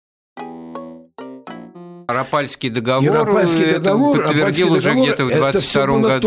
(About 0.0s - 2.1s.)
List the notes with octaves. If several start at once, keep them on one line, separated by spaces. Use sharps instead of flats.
E2 G4 G#4
C#5
C3 A#4 D5
A#1 F#3 E4
F3